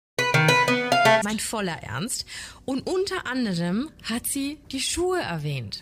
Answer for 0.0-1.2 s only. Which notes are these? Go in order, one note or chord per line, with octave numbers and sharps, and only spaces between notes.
B4
D#3
B4
B3
F5
A3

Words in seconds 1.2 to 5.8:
mein voller Ernst. Und unter anderem hat sie die Schuhe erwähnt.